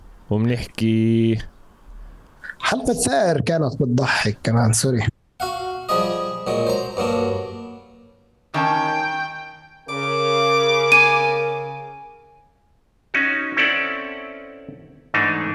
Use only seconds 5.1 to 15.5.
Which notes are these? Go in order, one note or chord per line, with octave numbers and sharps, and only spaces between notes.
F#4 F5 F#5
F3 G3 G#4 D#5
A#2 F#3 G#3
C5 A#5
G2 F#3 A#3 D4
D#3 C#4 G5 A5
C#3 A#4 D6
G#5 D#7
C#4 D#4 F#4
C4 C#4 E4 A4 D5 F#5
G#2 E3 A3 D4 D#4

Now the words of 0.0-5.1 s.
وبنحكي حلقة ثائر كانت بتضحك كمان sorry.